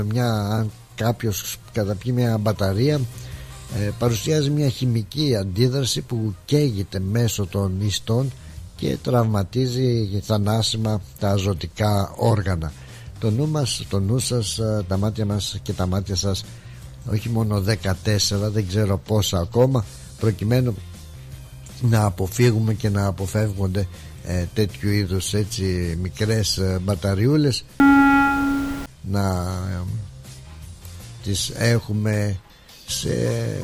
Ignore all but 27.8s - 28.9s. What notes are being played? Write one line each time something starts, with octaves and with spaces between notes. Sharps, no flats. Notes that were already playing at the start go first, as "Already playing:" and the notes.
Already playing: C#4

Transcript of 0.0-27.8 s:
μια αν κάποιος καταπιεί μια μπαταρία ε, παρουσιάζει μια χημική αντίδραση που καίγεται μέσω των ιστών και τραυματίζει θανάσιμα τα ζωτικά όργανα. Το νου μας, το νου σας, τα μάτια μας και τα μάτια σας όχι μόνο 14 δεν ξέρω πόσα ακόμα προκειμένου να αποφύγουμε και να αποφεύγονται ε, τέτοιου είδους έτσι μικρές ε, μπαταριούλες